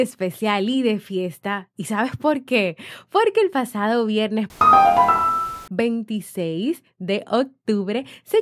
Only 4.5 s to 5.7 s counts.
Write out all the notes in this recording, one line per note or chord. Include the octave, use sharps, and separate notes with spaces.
D#6
G5
F5
B5
E6